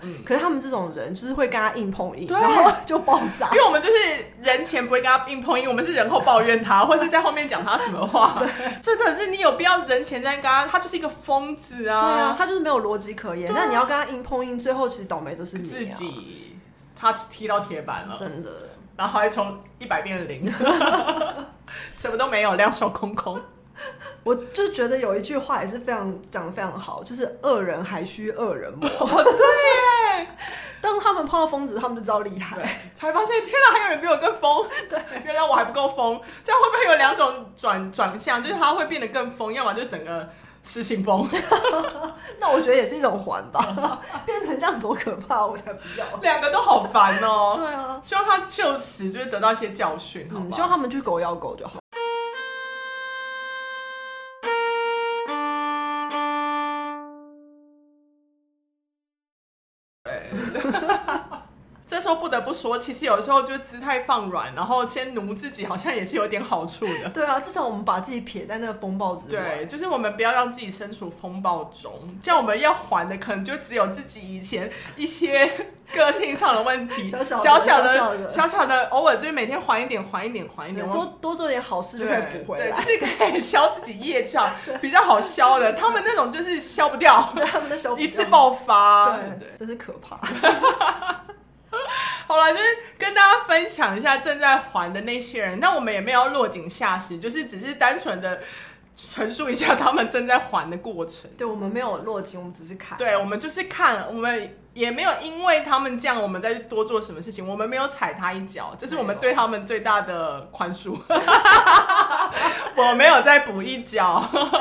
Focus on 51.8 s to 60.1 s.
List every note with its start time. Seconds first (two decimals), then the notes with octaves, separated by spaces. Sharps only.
51.93 A#4
52.34 C5
54.43 A#4
55.28 D4
56.11 D4